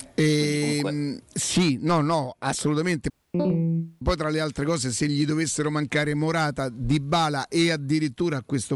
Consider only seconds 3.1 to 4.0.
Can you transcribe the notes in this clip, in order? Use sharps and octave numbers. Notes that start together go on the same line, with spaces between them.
F3
D4
F#3
E3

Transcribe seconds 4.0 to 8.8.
Poi tra le altre cose, se gli dovessero mancare Morata, Dybala e addirittura a questo